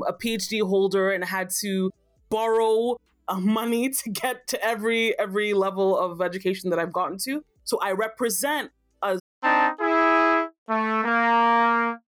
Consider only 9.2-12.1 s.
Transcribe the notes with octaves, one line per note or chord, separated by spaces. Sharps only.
C4 D4 D#4 A5
E4 G#4
A3
A#3